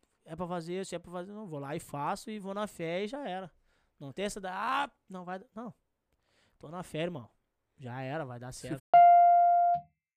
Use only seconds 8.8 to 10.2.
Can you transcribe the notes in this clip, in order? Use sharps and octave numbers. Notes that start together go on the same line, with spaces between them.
F5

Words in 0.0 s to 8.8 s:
É pra fazer, se é pra fazer, não. Vou lá e faço e vou na fé e já era. Não tem essa da. Ah, não vai. dar- Não. Tô na fé, irmão. Já era, vai dar Se certo.